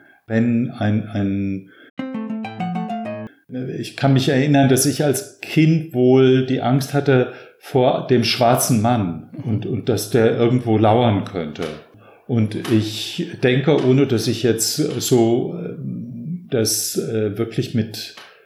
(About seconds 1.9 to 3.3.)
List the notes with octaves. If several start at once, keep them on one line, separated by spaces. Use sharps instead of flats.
C4
A3
A3
A2 G5
F3 F#5
A3 F#5
A3 F5
A2 D#5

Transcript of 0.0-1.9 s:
wenn ein, ein